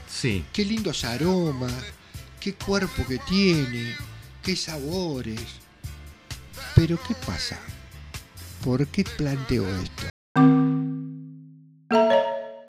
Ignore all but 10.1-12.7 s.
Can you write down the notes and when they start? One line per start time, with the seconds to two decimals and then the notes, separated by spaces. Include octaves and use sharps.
10.36 D#3 C4 D6
11.91 A#3 A4 E5 A#5
12.10 C#5 D#5 A#5